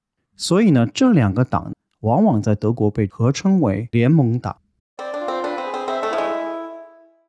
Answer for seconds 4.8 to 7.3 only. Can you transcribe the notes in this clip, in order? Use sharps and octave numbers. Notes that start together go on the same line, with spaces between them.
C4 D5
D4
F4
C4
D4 B4
C4
G#4
C4
C4 E5
A3
F3 E4
G#3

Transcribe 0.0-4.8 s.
所以呢，这两个党往往在德国被合称为联盟党，